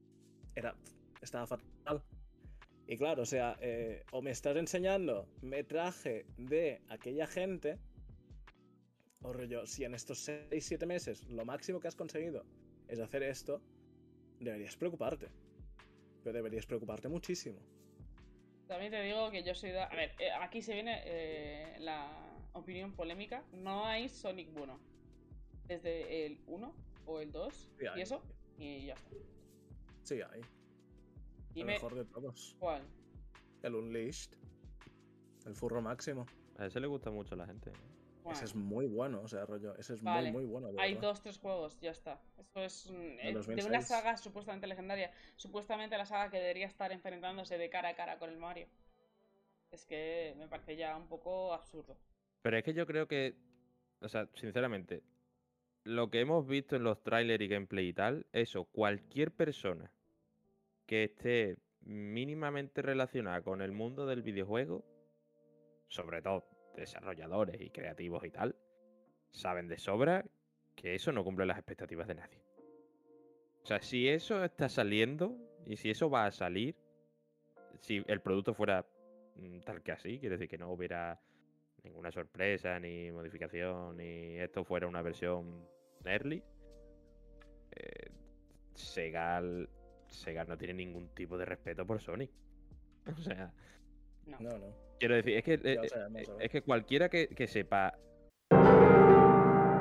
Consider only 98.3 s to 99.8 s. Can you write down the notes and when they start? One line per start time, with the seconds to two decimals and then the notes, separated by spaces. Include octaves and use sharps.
98.51 C2 C3 D#3 F#3 A#4 C5
98.65 A4 B4
98.80 G#4 A#4
98.95 G4 A4
99.09 G4 A4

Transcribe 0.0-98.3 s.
era estaba fatal. Y claro, o sea, eh, o me estás enseñando metraje de aquella gente, o rollo, si en estos 6, 7 meses lo máximo que has conseguido es hacer esto, deberías preocuparte. Pero deberías preocuparte muchísimo. También te digo que yo soy. A ver, eh, aquí se viene eh, la opinión polémica. No hay Sonic bueno. Desde el 1 o el 2 Sí, hay. y eso, y ya está. Sí, hay. Y el me. mejor de todos. ¿Cuál? El Unleashed. El furro máximo. A ese le gusta mucho a la gente. Bueno, Ese es muy bueno, o sea, rollo. Ese es Vale. muy, muy bueno. hay verdad. dos, tres juegos, ya está. Esto es mm, eh, de 2006. una saga supuestamente legendaria. Supuestamente la saga que debería estar enfrentándose de cara a cara con el Mario. Es que me parece ya un poco absurdo. Pero es que yo creo que, o sea, sinceramente, lo que hemos visto en los trailers y gameplay y tal, eso, cualquier persona que esté mínimamente relacionada con el mundo del videojuego, sobre todo desarrolladores y creativos y tal, saben de sobra que eso no cumple las expectativas de nadie. O sea, si eso está saliendo y si eso va a salir, si el producto fuera mm, tal que así, quiere decir que no hubiera ninguna sorpresa, ni modificación, ni esto fuera una versión early, eh, Sega, Sega no tiene ningún tipo de respeto por Sonic. O sea, No. No, no. quiero decir, es que, eh, eh, es que cualquiera que, que sepa